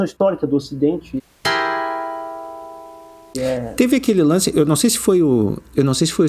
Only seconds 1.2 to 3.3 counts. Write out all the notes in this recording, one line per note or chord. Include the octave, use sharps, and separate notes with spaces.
E4 G4 G#4 A#4 C6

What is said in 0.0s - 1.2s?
histórica do Ocidente.